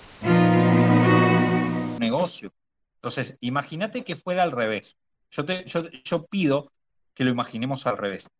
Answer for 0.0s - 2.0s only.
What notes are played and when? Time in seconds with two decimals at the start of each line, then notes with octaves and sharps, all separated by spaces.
0.24 A#2 F3 B3 D#4 F4
1.02 F#4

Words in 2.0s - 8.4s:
negocio. Entonces, imagínate que fuera al revés. Yo, te, yo, yo pido que lo imaginemos al revés.